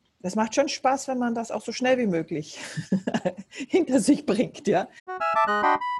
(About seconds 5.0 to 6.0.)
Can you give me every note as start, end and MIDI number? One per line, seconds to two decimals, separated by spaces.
5.08 5.17 66
5.21 5.33 76
5.21 5.33 80
5.21 5.33 88
5.21 5.33 89
5.35 5.44 76
5.35 5.44 81
5.35 5.44 86
5.47 5.62 56
5.47 5.62 75
5.47 5.62 90
5.63 5.75 62
5.63 5.75 66
5.63 5.75 75
5.63 5.75 79
5.63 5.75 83
5.63 5.75 84
5.81 5.97 83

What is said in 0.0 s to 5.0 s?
das macht schon Spaß, wenn man das auch so schnell wie möglich hinter sich bringt, ja.